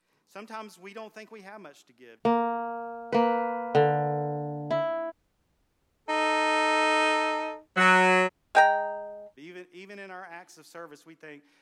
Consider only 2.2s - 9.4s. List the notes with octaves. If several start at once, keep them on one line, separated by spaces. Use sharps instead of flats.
A#3
A#3 B4
D3
E4
D#4 A4
F#3
G#3 G5 A#5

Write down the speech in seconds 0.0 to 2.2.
Sometimes we don't think we have much to give.